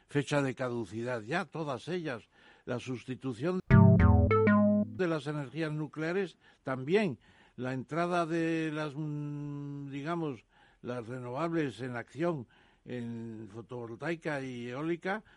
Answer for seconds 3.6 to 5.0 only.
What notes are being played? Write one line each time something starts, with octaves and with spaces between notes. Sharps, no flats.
G#2 C3 F3
E2 G#2 B3
A4
G#3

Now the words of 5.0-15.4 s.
de las energías nucleares también. La entrada de las, mm, digamos, las renovables en acción en fotovoltaica y eólica